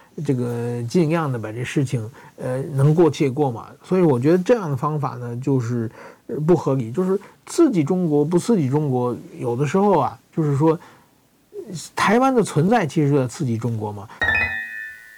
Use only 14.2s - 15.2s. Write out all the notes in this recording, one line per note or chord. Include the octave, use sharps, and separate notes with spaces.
A#6
A6
D#7
B6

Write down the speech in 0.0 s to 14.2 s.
这个尽量的把这事情，呃，能过且过嘛。所以我觉得这样的方法呢，就是不合理，就是刺激中国不刺激中国。有的时候啊，就是说，台湾的存在其实就在刺激中国嘛。